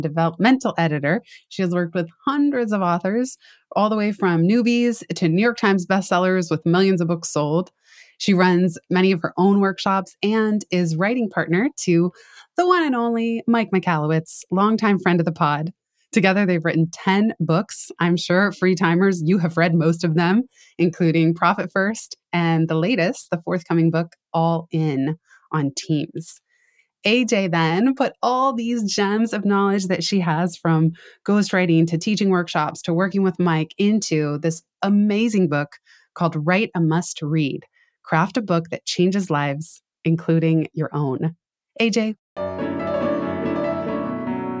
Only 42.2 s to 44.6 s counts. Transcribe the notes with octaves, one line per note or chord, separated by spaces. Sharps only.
F#2 D5
D3 A3 C#4 E4 C#5
F#2 E5
D5
C#5
D3 A3 C#4 E4 D5
F#2
D3 A3 C#4 E4
D5
F#2 E5
D3 A3 C#4 E4
B2
F#3 C#4